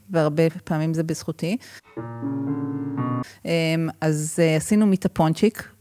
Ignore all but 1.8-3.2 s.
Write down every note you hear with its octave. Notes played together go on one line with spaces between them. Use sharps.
A#2
C#3
D3
B2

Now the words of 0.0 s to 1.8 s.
והרבה פעמים זה בזכותי.